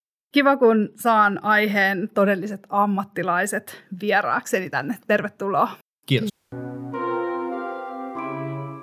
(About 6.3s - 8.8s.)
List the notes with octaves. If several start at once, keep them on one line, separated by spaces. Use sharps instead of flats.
B2 C#4
C4 F4 A#4 B4 C6
G4 F5
C#3 E4 C6 D6 D7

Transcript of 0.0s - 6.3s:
Kiva, kun saan aiheen todelliset ammattilaiset vieraakseni tänne. Tervetuloa. Kiitos.